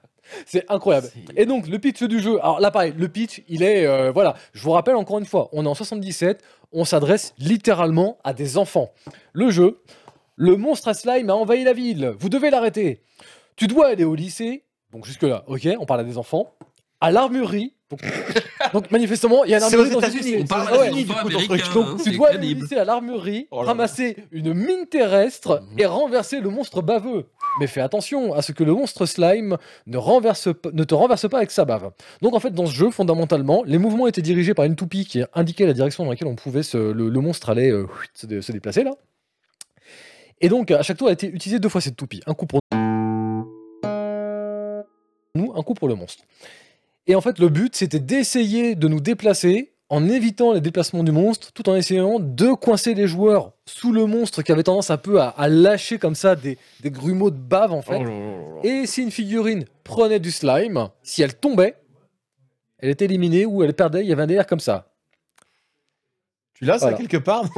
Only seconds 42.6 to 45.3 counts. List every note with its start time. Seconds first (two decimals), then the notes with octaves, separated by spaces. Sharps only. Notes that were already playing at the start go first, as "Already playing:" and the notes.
42.72 A2
43.83 G#3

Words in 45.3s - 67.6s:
nous, un coup pour le monstre. Et en fait, le but c'était d'essayer de nous déplacer en évitant les déplacements du monstre, tout en essayant de coincer les joueurs sous le monstre qui avait tendance un peu à, à lâcher comme ça des, des grumeaux de bave en fait. Oh là là là là. Et si une figurine prenait du slime, si elle tombait, elle était éliminée ou elle perdait, il y avait un délire comme ça. Tu l'as, ça, quelque part